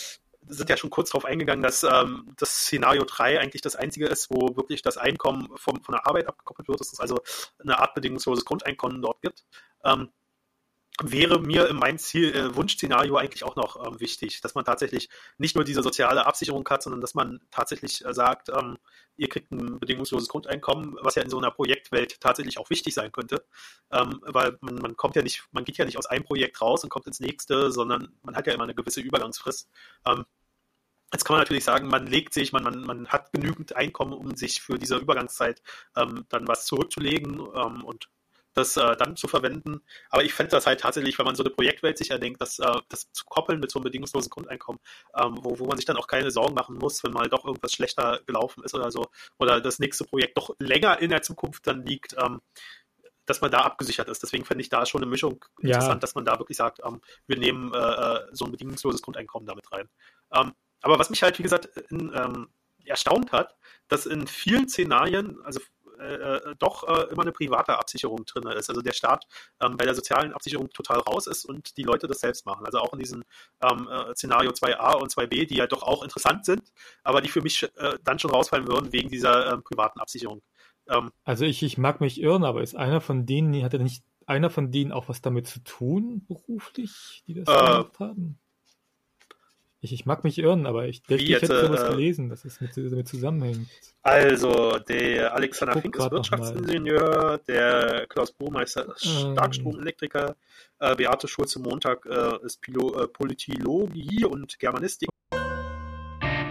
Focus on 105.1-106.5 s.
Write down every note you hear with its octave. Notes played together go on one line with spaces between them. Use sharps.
D#2 D#3 C5 C#5 F#6
A#1 C#3 D4 F4 D#5